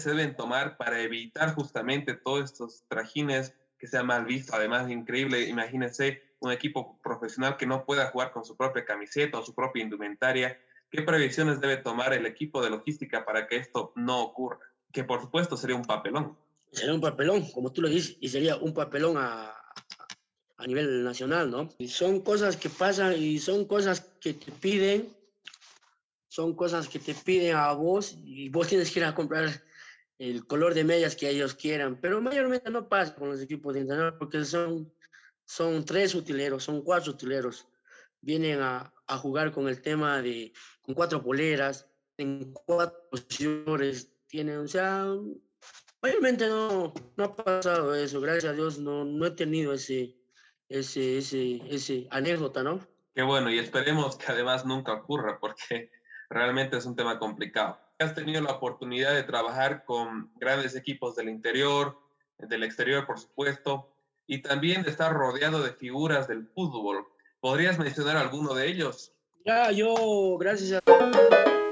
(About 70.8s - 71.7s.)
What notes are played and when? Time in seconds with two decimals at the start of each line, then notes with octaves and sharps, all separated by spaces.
70.87 A#4 C5 G5 A5 A#5
71.00 B3
71.13 G#3 A#4 C#5
71.31 G#4 B4 D5 E5
71.46 E4 G#4 D#5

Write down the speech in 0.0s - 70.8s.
se deben tomar para evitar justamente todos estos trajines que sea mal visto? Además, increíble, imagínense un equipo profesional que no pueda jugar con su propia camiseta o su propia indumentaria. ¿Qué previsiones debe tomar el equipo de logística para que esto no ocurra? Que por supuesto sería un papelón sería un papelón, como tú lo dices, y sería un papelón a, a nivel nacional, ¿no? Y son cosas que pasan y son cosas que te piden, son cosas que te piden a vos y vos tienes que ir a comprar el color de medias que ellos quieran, pero mayormente no pasa con los equipos de internacional porque son, son tres utileros, son cuatro utileros, vienen a, a jugar con el tema de, con cuatro poleras, en cuatro posiciones, tienen, o sea, Obviamente no, no ha pasado eso, gracias a Dios no, no he tenido ese, ese, ese, ese anécdota, ¿no? Qué bueno, y esperemos que además nunca ocurra, porque realmente es un tema complicado. Has tenido la oportunidad de trabajar con grandes equipos del interior, del exterior, por supuesto, y también estar rodeado de figuras del fútbol. ¿Podrías mencionar alguno de ellos? Ya, yo, gracias a